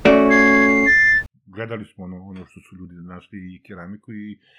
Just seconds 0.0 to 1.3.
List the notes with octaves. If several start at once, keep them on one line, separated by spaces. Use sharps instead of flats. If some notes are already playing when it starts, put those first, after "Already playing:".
A3 C#4 F#4 D5
G#6 C7
A6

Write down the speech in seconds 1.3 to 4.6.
gledali smo ono, ono što su ljudi našli i keramiku i,